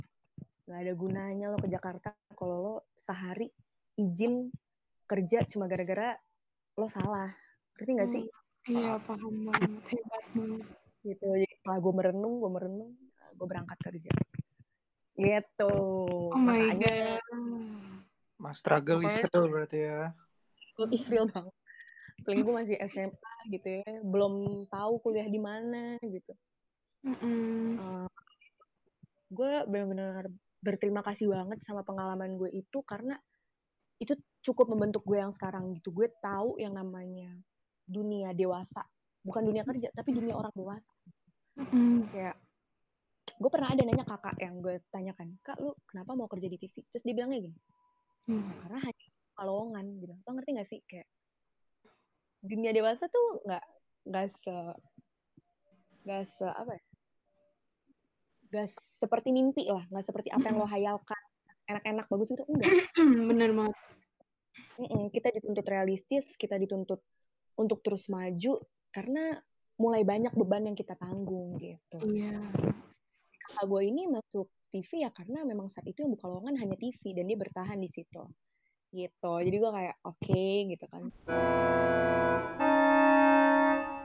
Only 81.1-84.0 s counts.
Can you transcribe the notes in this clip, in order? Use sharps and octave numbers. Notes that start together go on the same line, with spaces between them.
F2 B2 E4 B4
C#4 D#4 A5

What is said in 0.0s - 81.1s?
gak ada gunanya lo ke Jakarta kalau lo sehari izin kerja cuma gara-gara lo salah. Ngerti gak sih? Iya paham banget. Hebat banget. Gitu. Jadi setelah gue merenung, gue merenung, gue berangkat kerja. Gitu. Oh my Makanya god. Mas struggle is real berarti ya. is real banget. Apalagi gue masih SMA gitu ya, belum tahu kuliah di mana gitu. Mm-mm. Eh, gue benar-benar berterima kasih banget sama pengalaman gue itu karena itu cukup membentuk gue yang sekarang gitu gue tahu yang namanya dunia dewasa bukan dunia kerja tapi dunia orang dewasa. Mm. kayak gue pernah ada nanya kakak yang gue tanyakan kak lu kenapa mau kerja di TV terus dia bilangnya gini Hmm. karena hanya kalongan gitu. Lo ngerti gak sih? Kayak dunia dewasa tuh nggak nggak se nggak se apa ya? Nggak seperti mimpi lah nggak seperti apa yang lo hayalkan. Enak-enak bagus itu enggak. Bener banget. Mm-mm, kita dituntut realistis kita dituntut untuk terus maju karena mulai banyak beban yang kita tanggung gitu. Iya. kakak gue ini masuk TV ya karena memang saat itu yang buka lowongan hanya TV dan dia bertahan di situ. Gitu. Jadi gue kayak oke gitu kan.